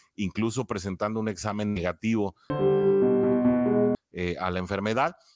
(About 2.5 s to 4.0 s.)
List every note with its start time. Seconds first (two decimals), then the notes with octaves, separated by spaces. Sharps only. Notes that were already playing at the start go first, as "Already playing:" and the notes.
Already playing: D3 C5
2.59 G3
2.80 G3
3.02 B2
3.23 B2
3.45 B2
3.66 G#3